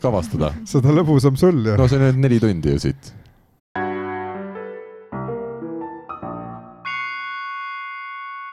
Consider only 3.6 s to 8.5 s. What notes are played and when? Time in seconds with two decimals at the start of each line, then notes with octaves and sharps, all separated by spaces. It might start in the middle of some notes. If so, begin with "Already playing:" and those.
3.75 G2 F#4 F#5 B5 G#6
4.35 G3
4.55 A4 B4
5.12 C2
5.28 A#3
5.62 E3
5.81 A5
6.09 D#6
6.22 A#1
6.85 C#6 F#6 C7 C#7 F7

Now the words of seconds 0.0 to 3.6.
kavastada. seda lõbusam sul ju. no see on nüüd neli tundi ju siit.